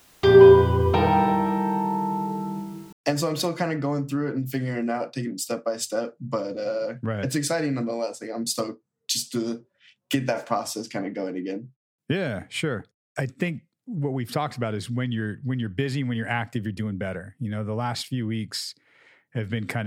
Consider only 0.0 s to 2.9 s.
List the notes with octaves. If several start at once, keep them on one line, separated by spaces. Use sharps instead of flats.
F2 A#2 G4
B4
D#3 G3 E4 A4 A#4 G5